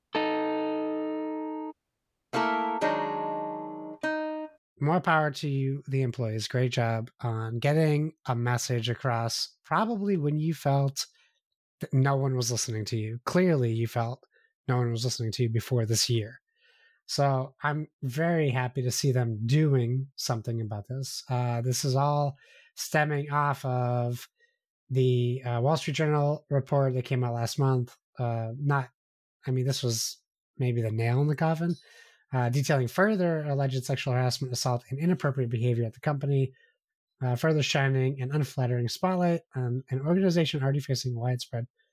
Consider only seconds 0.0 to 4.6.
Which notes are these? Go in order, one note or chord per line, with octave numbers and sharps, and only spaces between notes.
D#4 A4
A3 A#3 E4 A4 A#4
D#3 F#3 G#3 D4 D#4
D#4